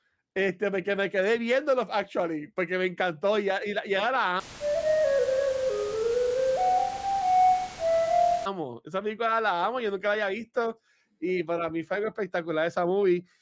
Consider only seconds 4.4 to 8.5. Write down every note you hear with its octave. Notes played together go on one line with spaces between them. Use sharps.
D5
E5
D#5
C#5
B4
C5
C#5
C5
G#4
A4
A#4
B4
C5
F#5
G5
G5
F#5
E5
F5